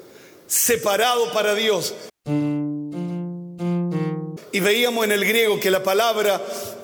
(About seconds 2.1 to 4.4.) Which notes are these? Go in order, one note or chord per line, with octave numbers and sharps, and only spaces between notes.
D3
F3
F3
D#3